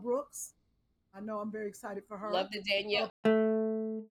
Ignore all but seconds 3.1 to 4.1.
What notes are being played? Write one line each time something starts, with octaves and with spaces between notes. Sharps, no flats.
A3